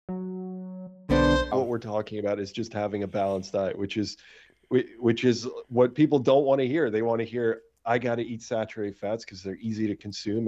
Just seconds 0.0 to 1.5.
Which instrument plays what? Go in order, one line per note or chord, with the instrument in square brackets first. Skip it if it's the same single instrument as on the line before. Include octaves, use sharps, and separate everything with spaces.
[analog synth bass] F#3
[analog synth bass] B1 [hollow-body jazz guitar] D3 B3 D4 [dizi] C5